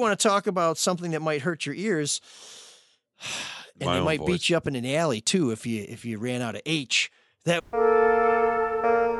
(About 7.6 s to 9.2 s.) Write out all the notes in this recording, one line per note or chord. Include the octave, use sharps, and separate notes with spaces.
A#3 A4
A#3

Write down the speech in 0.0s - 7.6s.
want to talk about something that might hurt your ears, and My they might voice. beat you up in an alley too if you if you ran out of H. That